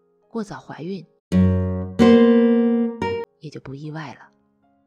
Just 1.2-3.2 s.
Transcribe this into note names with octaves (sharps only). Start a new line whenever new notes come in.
F#2
A#3 B3 C5
A#4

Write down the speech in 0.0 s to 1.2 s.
过早怀孕